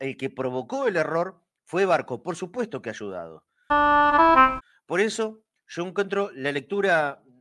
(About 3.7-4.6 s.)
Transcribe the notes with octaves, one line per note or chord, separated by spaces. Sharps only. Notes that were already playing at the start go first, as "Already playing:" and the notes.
Already playing: D4
D4
E4
C4